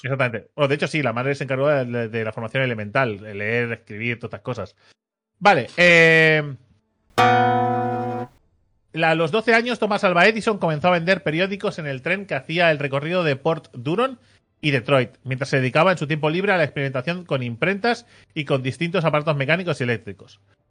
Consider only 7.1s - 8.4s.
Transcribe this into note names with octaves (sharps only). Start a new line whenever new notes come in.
A#2 B3